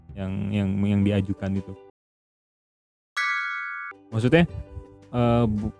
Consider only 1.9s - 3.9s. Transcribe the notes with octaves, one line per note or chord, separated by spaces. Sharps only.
D6 F6 F#6 G#6 B6 C#7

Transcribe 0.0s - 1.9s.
yang yang yang diajukan itu.